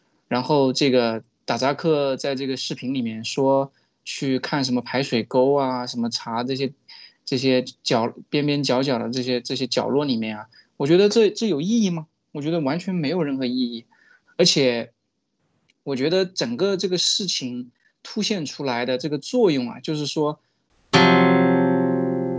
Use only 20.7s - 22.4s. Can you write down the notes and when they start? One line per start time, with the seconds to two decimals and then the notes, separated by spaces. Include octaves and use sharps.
20.93 C3 F3 F#3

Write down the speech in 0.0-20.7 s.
然后这个。打扎克在这个视频里面说去看什么排水沟啊，什么查这些这些角边边角角的这些这些角落里面啊，我觉得这这有意义吗？我觉得完全没有任何意义，而且我觉得整个这个事情凸显出来的这个作用啊，就是说